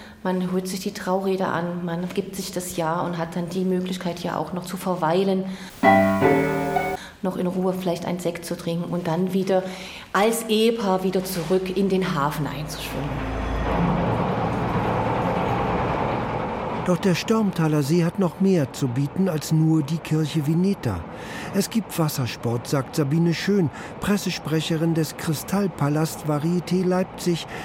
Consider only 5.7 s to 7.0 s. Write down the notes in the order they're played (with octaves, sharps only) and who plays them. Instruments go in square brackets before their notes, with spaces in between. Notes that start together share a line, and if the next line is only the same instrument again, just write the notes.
[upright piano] G2 [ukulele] D#5 E5 G5
[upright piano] D#1 D#2 [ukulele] C#4 A4
[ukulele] F#5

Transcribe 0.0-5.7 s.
man holt sich die Traurede an, man gibt sich das Ja und hat dann die Möglichkeit hier auch noch zu verweilen,